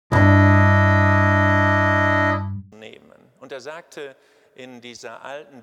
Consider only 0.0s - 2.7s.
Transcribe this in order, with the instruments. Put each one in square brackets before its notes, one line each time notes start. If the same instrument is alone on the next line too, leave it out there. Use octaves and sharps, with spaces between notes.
[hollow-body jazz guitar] B1 G2 [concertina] D4 E4 D#5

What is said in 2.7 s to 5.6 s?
nehmen. Und er sagte in dieser alten